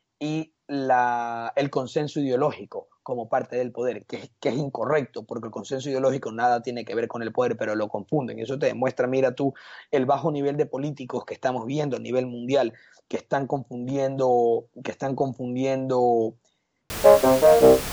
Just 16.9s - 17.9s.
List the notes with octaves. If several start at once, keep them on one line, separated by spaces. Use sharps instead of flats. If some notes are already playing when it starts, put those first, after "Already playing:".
G#3 C#4
C3
D#3 A#3
C2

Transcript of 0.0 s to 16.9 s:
y la, el consenso ideológico como parte del poder, que, es incorrecto, porque el consenso ideológico nada tiene que ver con el poder, pero lo confunden. Eso te demuestra, mira tú, el bajo nivel de políticos que estamos viendo a nivel mundial, que están confundiendo, que están confundiendo